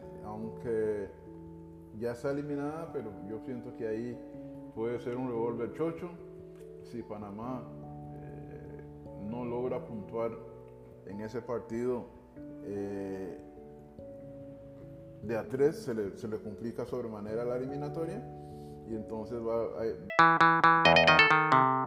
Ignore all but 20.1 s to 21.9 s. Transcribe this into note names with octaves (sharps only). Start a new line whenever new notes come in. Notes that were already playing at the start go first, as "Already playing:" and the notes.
Already playing: E5
E3
E3
E3
E2 D#5
D#5
D#3 D#5
A4
D#3
C3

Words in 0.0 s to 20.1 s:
aunque ya está eliminada, pero yo siento que ahí puede ser un revólver chocho. Si Panamá eh, no logra puntuar en ese partido, eh, de a tres se le, se le complica sobremanera la eliminatoria y entonces va,